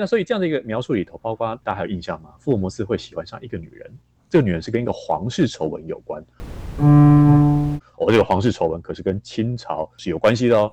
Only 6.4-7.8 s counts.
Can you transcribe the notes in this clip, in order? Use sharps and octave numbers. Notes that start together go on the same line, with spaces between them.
D3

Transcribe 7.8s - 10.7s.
哦，这个皇室丑闻可是跟清朝是有关系的哦。